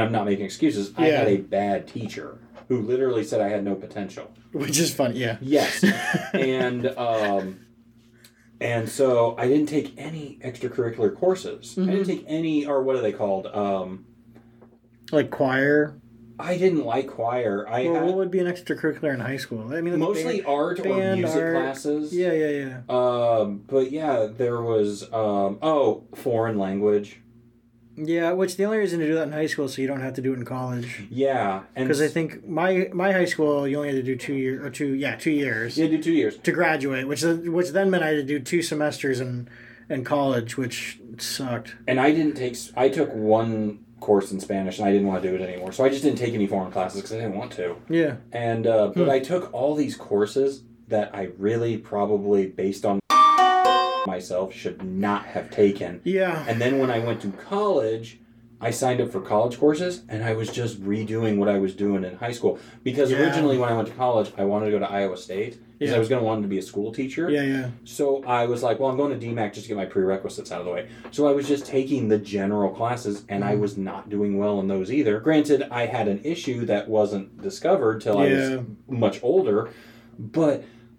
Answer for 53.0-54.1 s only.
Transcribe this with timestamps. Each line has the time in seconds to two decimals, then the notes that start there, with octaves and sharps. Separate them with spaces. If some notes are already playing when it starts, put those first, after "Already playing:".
53.10 D#4 D6
53.38 F#4
53.65 C5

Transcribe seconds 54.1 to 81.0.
myself, should not have taken. yeah, And then when I went to college, I signed up for college courses, and I was just redoing what I was doing in high school. Because Yeah. originally, when I went to college, I wanted to go to Iowa State because Yeah. I was going to want to be a school teacher. yeah, yeah. So I was like, well, I'm going to DMACC just to get my prerequisites out of the way. So I was just taking the general classes, and Mm-hmm. I was not doing well in those either. Granted, I had an issue that wasn't discovered till I was much older, but